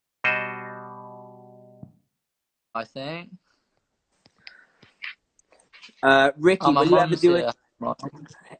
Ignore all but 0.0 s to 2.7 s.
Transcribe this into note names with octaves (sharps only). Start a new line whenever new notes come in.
B2 G3 F#4 C5 D#5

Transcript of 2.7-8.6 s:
I think. Uh, Ricky, Oh, will you ever do here. it?